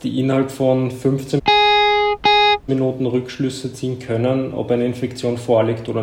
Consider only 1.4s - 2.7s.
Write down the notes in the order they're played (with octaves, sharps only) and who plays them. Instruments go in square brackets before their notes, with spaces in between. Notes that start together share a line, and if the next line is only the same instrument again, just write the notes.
[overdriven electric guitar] G#4
G#4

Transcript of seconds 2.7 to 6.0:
Minuten Rückschlüsse ziehen können, ob eine Infektion vorliegt oder